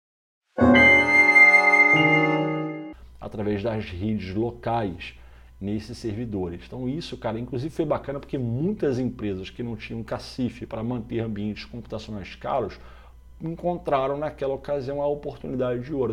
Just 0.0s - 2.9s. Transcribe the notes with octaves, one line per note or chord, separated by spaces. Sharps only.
E1 B1 F#4 C5 C#5 F#5
F#3 D4 G#4 G6 B6 C7 F#7
D#3 F7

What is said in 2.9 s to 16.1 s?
através das redes locais nesses servidores. Então isso, cara, inclusive foi bacana porque muitas empresas que não tinham cacife para manter ambientes computacionais caros encontraram naquela ocasião a oportunidade de ouro.